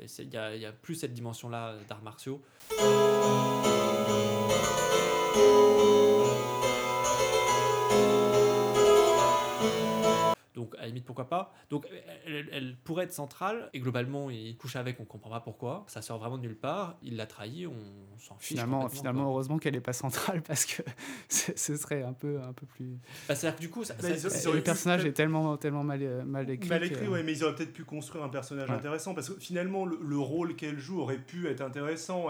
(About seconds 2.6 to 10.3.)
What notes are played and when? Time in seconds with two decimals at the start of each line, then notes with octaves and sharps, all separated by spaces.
2.70 A4
2.78 C3 G#3 B3 E4 G#4
3.22 C3 G#3 B3
3.63 A2 G#3 B3 F4 A4
4.06 A2 G#3 B3
4.49 D3 F3 B3 A4 C5
4.63 B4 D5
4.77 B4 D5
4.91 D3 F3 B3 A4 C5
5.34 A2 G#3 C4 G#4 B4
5.77 A2 G#3 C4
6.19 B2 B3
6.62 B2 B3 A4 C5
7.04 B2 B3 B4 D5
7.18 A4 C5
7.32 A4 C5
7.46 B2 B3 G#4 B4
7.89 B2 G#3 C4 F4 A4
8.33 B2 G#3 C4
8.74 B2 B3 E4 G#4
8.85 E4 G#4
8.96 F4 A4
9.07 E4
9.17 B2 B3 D4
9.60 A2 E3 A3
10.03 A2 E3 A3 E4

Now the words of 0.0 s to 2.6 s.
c'est- il y y a plus cette dimension-là d'arts martiaux.